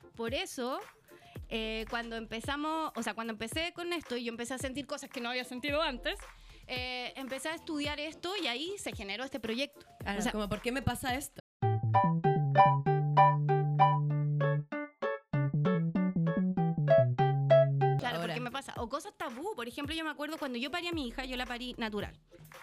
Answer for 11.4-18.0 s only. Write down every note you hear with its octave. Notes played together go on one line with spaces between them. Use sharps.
A2 G4
A2
D5 G5 B5
E3
D3 G4
D3
C#3
D5 G5 B5
C#3
D3 G4
D5 G5 B5
G4
D5 G5 B5
D4
A4 C#5
D4
A4 C#5
C#3 D4
D3
F#3 A4 C#5
E3
F#3 D4
E3
A4 C#5
F#3
E3 G4
D3
C#5 E5
B2
C#3 G4
C#5 E5
G4